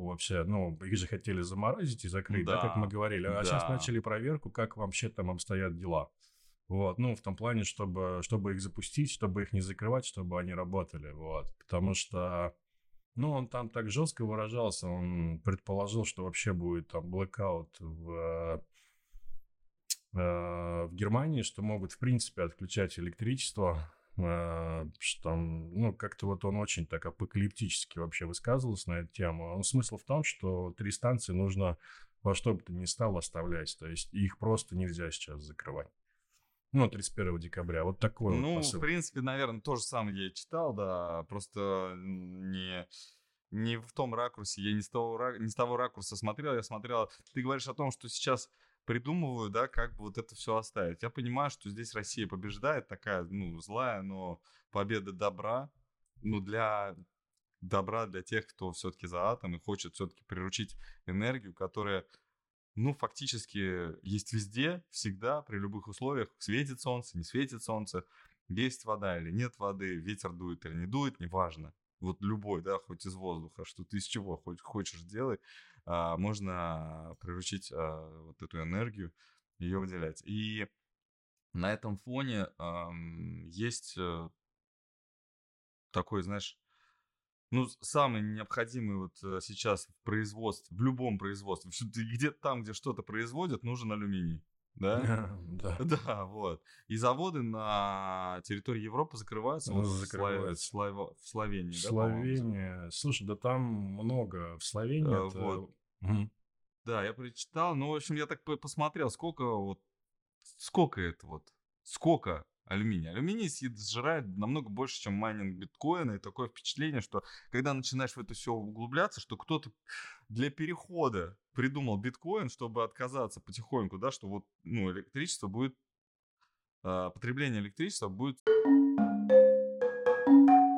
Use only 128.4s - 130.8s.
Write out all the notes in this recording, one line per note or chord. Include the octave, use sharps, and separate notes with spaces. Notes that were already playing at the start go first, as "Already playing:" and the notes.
A4
C#4
G#3
C5
B4
B4
C#4
F#5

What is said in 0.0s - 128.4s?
вообще, ну, их же хотели заморозить и закрыть, да, да как мы говорили, а да. сейчас начали проверку, как вообще там обстоят дела. Вот, ну, в том плане, чтобы, чтобы их запустить, чтобы их не закрывать, чтобы они работали, вот. Потому что ну, он там так жестко выражался, он предположил, что вообще будет там блэкаут в, э, в Германии, что могут, в принципе, отключать электричество Э, что ну, как-то вот он очень так апокалиптически вообще высказывался на эту тему. Он смысл в том, что три станции нужно во что бы то ни стало оставлять, то есть их просто нельзя сейчас закрывать. Ну, 31 декабря. Вот такой ну, вот посыл. в принципе, наверное, то же самое я и читал, да, просто не не в том ракурсе, я не с, того, не с того ракурса смотрел, я смотрел, ты говоришь о том, что сейчас придумываю, да, как бы вот это все оставить. Я понимаю, что здесь Россия побеждает, такая, ну, злая, но победа добра, ну, для добра для тех, кто все-таки за атом и хочет все-таки приручить энергию, которая, ну, фактически есть везде, всегда, при любых условиях. Светит солнце, не светит солнце, есть вода или нет воды, ветер дует или не дует, неважно вот любой, да, хоть из воздуха, что ты из чего хоть хочешь делай, а, можно приручить а, вот эту энергию, ее выделять. И на этом фоне а, есть а, такой, знаешь, ну, самый необходимый вот э, сейчас в производстве, в любом производстве, где там, где что-то производят, нужен алюминий да? Да. Да, вот. И заводы на территории Европы закрываются. Ну, вот закрываются. В, Слав... в Словении, В да, Словении. Слушай, да там много. В Словении Э, это... вот. Мгм. Да, я прочитал. Ну, в общем, я так по- посмотрел, сколько вот... Сколько это вот? Сколько Алюминий. Съед- сжирает намного больше, чем майнинг биткоина. И такое впечатление, что когда начинаешь в это все углубляться, что кто-то для перехода придумал биткоин, чтобы отказаться потихоньку, да, что вот, ну, электричество будет, а, потребление электричества будет